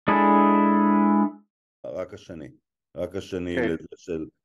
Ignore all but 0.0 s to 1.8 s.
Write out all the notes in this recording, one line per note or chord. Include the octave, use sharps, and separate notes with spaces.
G#3 D4 E4 G#4 A4